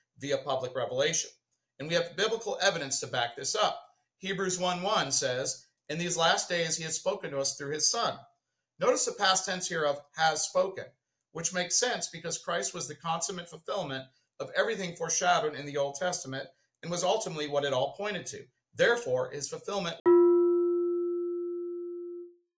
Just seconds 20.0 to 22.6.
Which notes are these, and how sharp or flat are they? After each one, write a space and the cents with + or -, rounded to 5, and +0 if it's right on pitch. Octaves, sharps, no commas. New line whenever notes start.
F4 +0 E6 +0